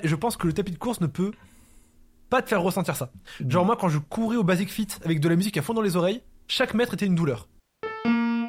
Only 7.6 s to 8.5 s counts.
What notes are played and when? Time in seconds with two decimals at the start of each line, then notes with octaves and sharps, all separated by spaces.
7.83 A4
8.05 A#3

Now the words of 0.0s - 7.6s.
Et je pense que le tapis de course ne peut pas te faire ressentir ça. Genre moi quand je courais au Basic Fit avec de la musique à fond dans les oreilles, chaque mètre était une douleur.